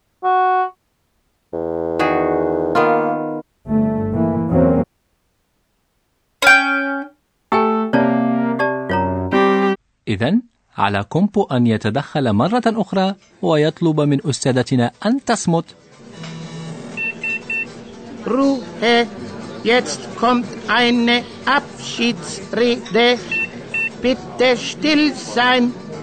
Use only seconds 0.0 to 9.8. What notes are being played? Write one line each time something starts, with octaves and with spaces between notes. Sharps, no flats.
F#4
E2
D#3 F#4 G#4
D#3 A#3 B3 F4
G1 A3
E3 A#3
E2 F#3 A#3 C4 C#4
C#4 G5
A3 G4 A4 G5 G#5
C3 A#3 C#5 D5 A5
G4 D5 A5
F#2 F4 C#5 A#5
G3 C4 G4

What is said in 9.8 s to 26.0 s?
إذا على كومبو أن يتدخل مرة أخرى ويطلب من أستاذتنا أن تصمت Ruhe. Jetzt kommt eine Abschiedsrede. Bitte still sein.